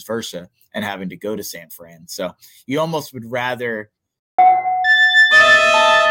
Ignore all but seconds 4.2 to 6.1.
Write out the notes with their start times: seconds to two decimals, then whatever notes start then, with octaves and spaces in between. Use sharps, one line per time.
4.38 F#5
4.84 A6
5.31 D#5 E5
5.74 A5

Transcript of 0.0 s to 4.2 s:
versa and having to go to San Fran. So you almost would rather